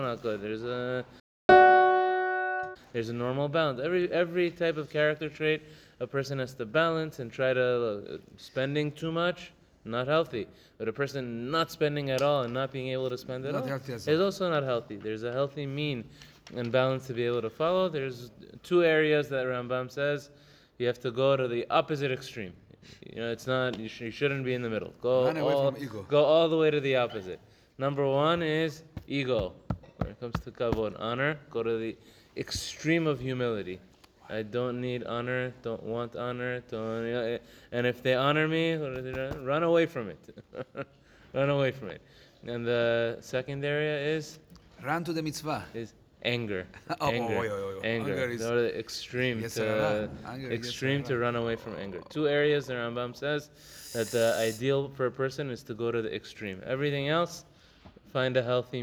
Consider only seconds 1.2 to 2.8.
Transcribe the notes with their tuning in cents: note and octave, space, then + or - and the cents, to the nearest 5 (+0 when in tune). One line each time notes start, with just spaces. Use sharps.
F#4 +0 D5 +0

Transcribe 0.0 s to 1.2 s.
not good. There's a